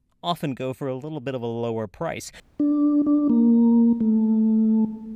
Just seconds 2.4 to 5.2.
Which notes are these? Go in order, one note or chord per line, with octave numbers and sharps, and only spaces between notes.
D4
D4
A#3
A3